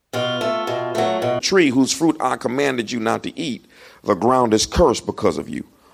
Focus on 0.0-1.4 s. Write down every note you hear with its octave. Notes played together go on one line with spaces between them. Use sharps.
B2 F4
A3
B2
F#3 A3
B2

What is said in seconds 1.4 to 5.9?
tree whose fruit I commanded you not to eat, the ground is cursed because of you.